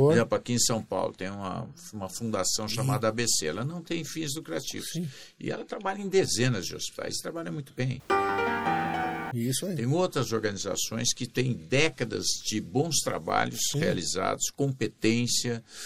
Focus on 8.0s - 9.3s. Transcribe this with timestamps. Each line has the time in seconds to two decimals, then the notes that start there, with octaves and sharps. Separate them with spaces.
8.10 G2 G4
8.29 G2
8.38 A#4
8.47 A#3
8.66 E2 G5
8.84 E2
8.94 F#5
9.03 E2